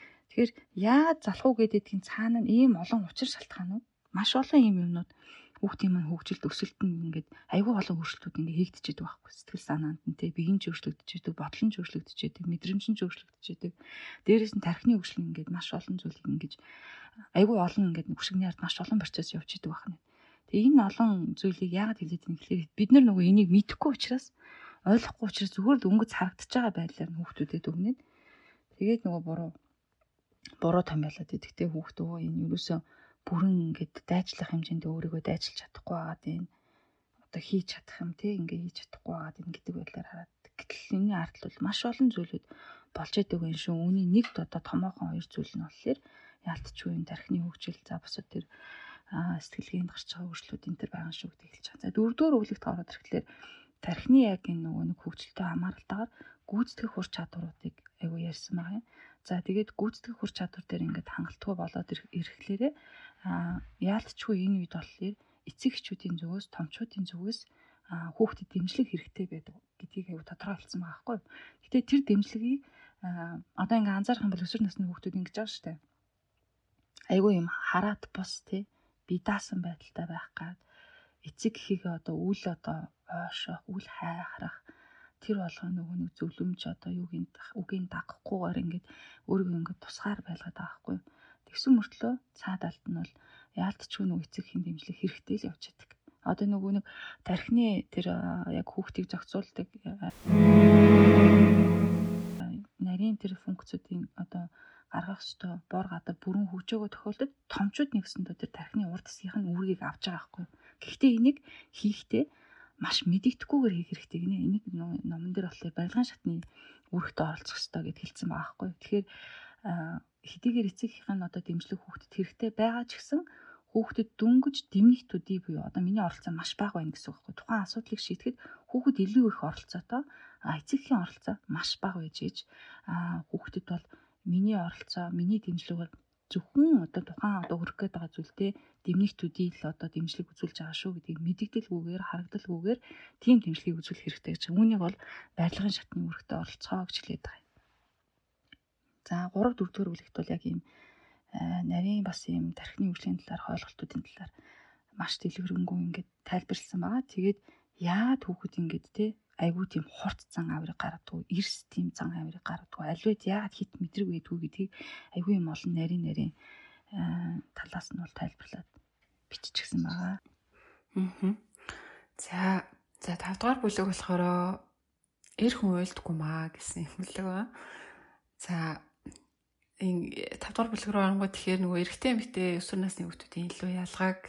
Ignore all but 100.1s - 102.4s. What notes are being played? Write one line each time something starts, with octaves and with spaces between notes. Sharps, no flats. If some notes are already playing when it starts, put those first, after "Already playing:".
G2 E3 F3 G#3 A3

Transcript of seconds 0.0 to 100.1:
Тэгэхээр яагаад залхуу гэдэгтийн цаана нь ийм олон учир шалтгаанууд маш олон ийм юмнууд хүүхдийн маань хөгжилд өсөлт нь ингээд айгүй олон өөрчлөлтүүд ингээд хийгдчихэд байхгүй. Сэтгэл санаанд нь те биеийн ч өөрчлөгдөж идэг бодлон ч өөрчлөгдөж идэг мэдрэмж нь ч өөрчлөгдөж идэг дээрээс нь тархины хөгжил ингээд маш олон зүйлийг ингээд айгүй олон ингээд хөшигний ард маш олон процесс явж идэг байна. Тэгээ энэ олон зүйлийг яагаад хэлээд байна гэхээр бид нар нөгөө энийг мэдэхгүй учраас ойлгохгүй учраас зүгээр л өнгөц харагдаж байгаа байдлаар хүүхдүүдэд өгнөд тэгээд нөгөө буруу буруу томьёолоод идэх те хүүхдөө энэ юусоо бүрэн ингээд дайчлах хэмжээнд өөрийгөө дайчилж чадахгүй байгаад энэ одоо хийж чадах юм те ингээ хийж чадахгүй байгаад энэ гэдэг байдлаар хараад гэтэл энэ ард бол маш олон зүйлүүд болж идэг юм шүү. Үүний нэгд одоо томоохон хоёр зүйл нь болохоор яалтчгүй энэ тархины хөгжил за босод тэр сэтгэлгээнд гарч байгаа өөрчлөлт энэ төр байгаа шүү гэдэг хэлж байгаа. За дөрөвдүгээр өглөгт ороод ирэхлээр тархины яг энэ нөгөө нэг хөгжилтэй хамааралтайгаар гүйцэтгэх ур чадваруудыг айгу ярьсан байгаа юм. За тэгээд гүйцэтгэх ур чадвар дээр ингээд хангалтгүй болоод ирэхлээрээ яалтчгүй энэ үед болохоор эцэг эхчүүдийн зүгээс томчуудын зүгээс хүүхдэд дэмжлэг хэрэгтэй байдаг гэдгийг аюу тодорхойлсон байгаа байхгүй. Гэтэ тэр дэмжлэгийг одоо ингээ анзаарах юм бол өсвөр насны хүүхдүүд ингэж байгаа шүү дээ. Айгүй юм хараад бус тий би даасан байдалтай байх гад эцэг эхийгээ одоо үл одоо ойшох, үл хайхрах тэр болгоо нөгөө нэг зөвлөмж одоо юу гин үгийн дагахгүйгээр ингээд өөрийгөө ингээд тусгаар байлгаад байгаа байхгүй. Тэгсэн мөртлөө цаад алт нь бол яалтчгүй нөгөө эцэг хин дэмжлэг хэрэгтэй л явж чаддаг. Одоо нөгөө нэг тархины тэр яг хүүхдийг зохицуулдаг